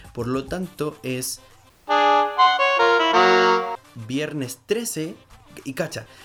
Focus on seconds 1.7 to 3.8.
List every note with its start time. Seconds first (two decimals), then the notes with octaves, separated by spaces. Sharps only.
1.90 D4 G#4
2.38 F#5 C6
2.59 C#5
2.79 F4 A#4
2.99 E4
3.13 F#3 A#3 F#4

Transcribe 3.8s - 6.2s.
viernes 13. Y cacha,